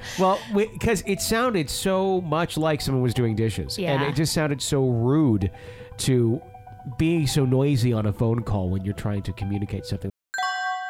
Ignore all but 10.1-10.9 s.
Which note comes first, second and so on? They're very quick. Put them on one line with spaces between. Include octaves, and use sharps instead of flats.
G6 F#5 C#6